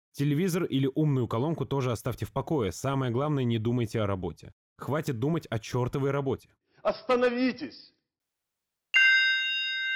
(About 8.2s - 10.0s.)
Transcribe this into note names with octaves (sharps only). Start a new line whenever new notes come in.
G6 C7 F7